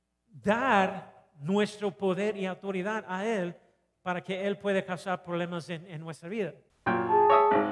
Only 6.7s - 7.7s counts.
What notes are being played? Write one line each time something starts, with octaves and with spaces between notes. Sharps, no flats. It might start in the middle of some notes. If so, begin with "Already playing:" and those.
F#2 A#2 G5
G#4 A5
C#5 E5 D#6
G#1 G#2